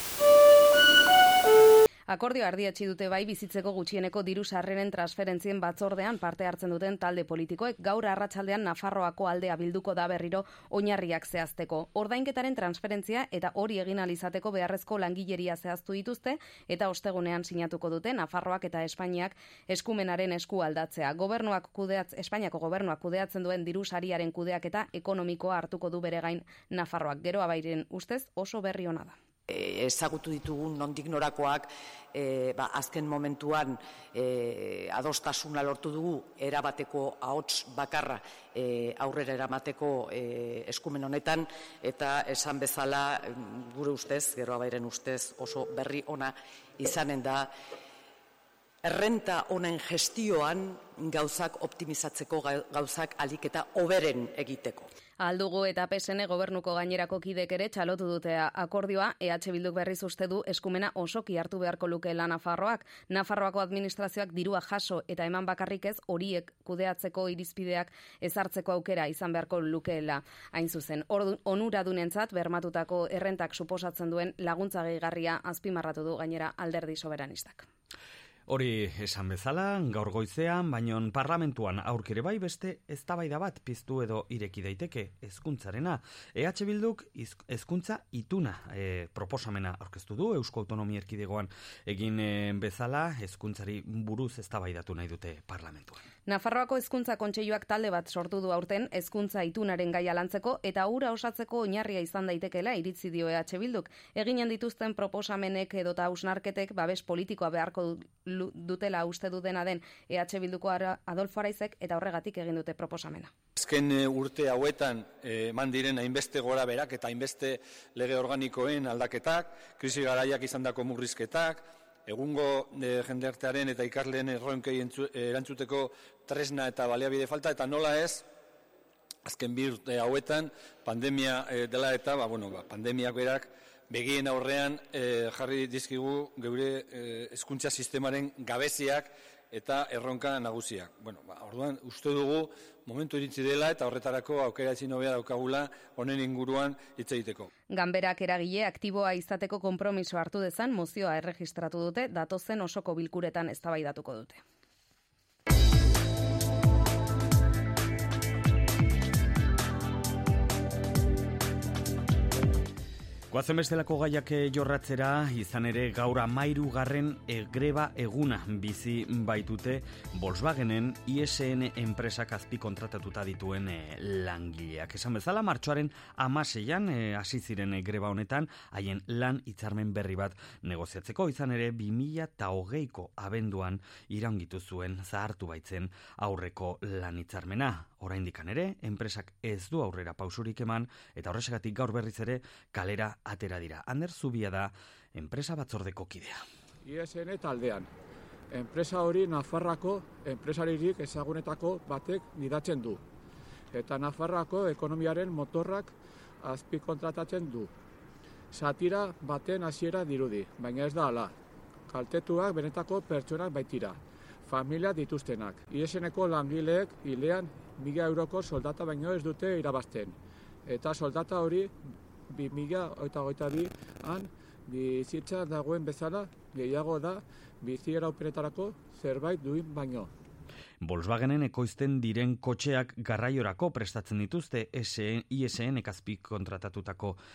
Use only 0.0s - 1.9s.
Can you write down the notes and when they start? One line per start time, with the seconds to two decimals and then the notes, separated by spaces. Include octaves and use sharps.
0.20 D5
0.75 F#6
1.09 F#5
1.47 A4